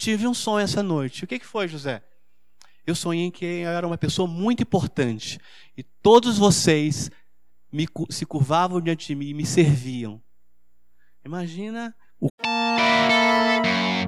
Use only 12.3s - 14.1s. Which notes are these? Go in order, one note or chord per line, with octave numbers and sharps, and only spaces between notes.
A#3 A5
F#4 D5 E5 B5
A4
F#2